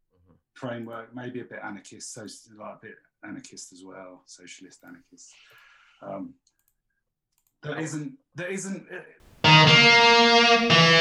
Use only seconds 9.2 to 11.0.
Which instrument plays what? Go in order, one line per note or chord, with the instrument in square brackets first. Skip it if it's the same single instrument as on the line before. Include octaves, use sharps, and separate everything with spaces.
[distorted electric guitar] D#3
A#3
E3